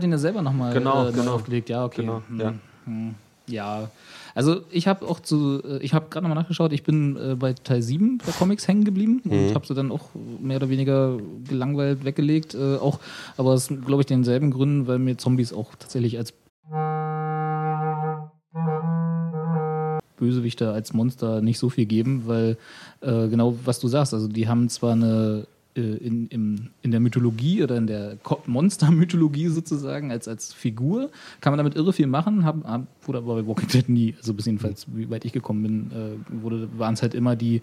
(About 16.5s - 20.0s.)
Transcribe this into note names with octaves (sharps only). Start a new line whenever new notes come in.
D#3
E3
D#3
E3
D#3
E3
D#3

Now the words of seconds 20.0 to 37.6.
Bösewichter, als Monster nicht so viel geben, weil äh, genau was du sagst, also die haben zwar eine äh, in, im, in der Mythologie oder in der Monster-Mythologie sozusagen als, als Figur kann man damit irre viel machen, hab, hab, wurde aber bei Walking Dead nie, also bis jedenfalls, wie weit ich gekommen bin, äh, wurde, waren es halt immer die